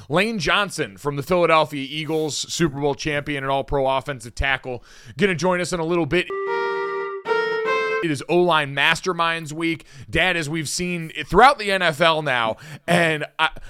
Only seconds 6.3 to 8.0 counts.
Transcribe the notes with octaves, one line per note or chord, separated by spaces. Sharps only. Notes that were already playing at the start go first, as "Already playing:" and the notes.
Already playing: G4
A#4
A4 A#4
C5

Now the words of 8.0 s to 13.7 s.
It is O line Masterminds Week. Dad, as we've seen throughout the NFL now, and I,